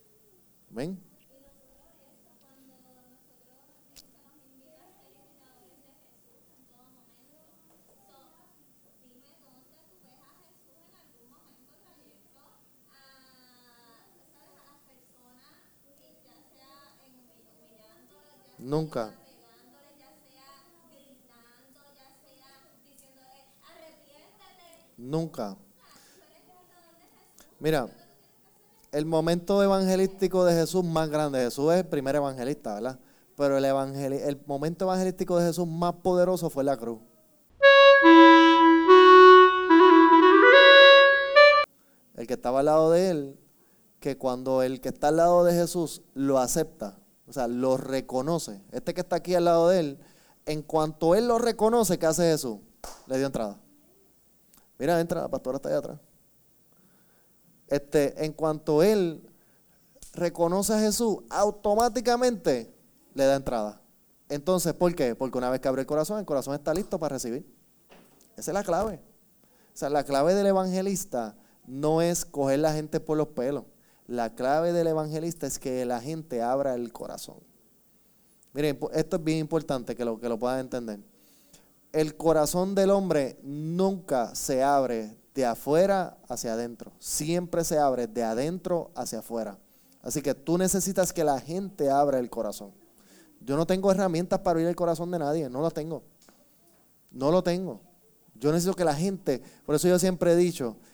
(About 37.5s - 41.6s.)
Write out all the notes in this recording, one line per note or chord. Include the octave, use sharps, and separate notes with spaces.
C#5
E4
F#4
E4
F#4
E4
E4
F#4
G4
B4
C#5
D5